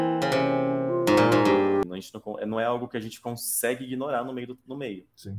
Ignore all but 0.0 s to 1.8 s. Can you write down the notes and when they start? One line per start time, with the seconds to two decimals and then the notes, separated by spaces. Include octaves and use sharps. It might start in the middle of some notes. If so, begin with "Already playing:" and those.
Already playing: E3 A#3 C4 E4
0.22 C#3
0.32 C3 C#4
0.89 F4
1.07 G#2
1.17 A#2
1.32 G#2
1.45 G2 G4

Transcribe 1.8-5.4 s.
Não, a gente não, não é algo que a gente consegue ignorar no meio do, no meio.